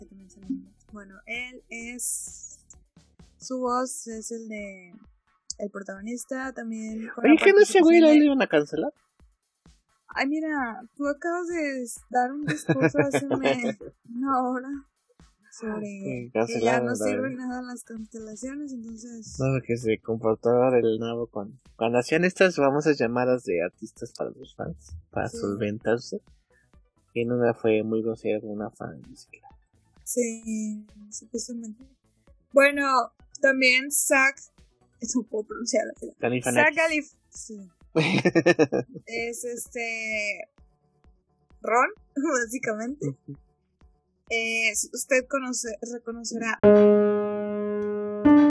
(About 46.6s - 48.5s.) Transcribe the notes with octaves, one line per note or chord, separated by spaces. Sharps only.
G#3
D4